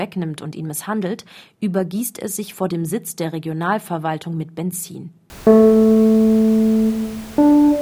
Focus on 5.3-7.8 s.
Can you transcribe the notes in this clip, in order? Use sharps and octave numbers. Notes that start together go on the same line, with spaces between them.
A3
D4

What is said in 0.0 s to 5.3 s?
wegnimmt und ihn misshandelt, übergießt er sich vor dem Sitz der Regionalverwaltung mit Benzin